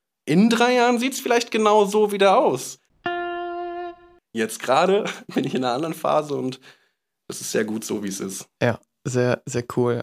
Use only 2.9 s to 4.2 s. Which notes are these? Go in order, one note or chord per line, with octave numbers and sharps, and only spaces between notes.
F4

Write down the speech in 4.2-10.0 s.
Jetzt gerade bin ich in einer anderen Phase und es ist sehr gut so, wie es ist. Ja, sehr, sehr cool.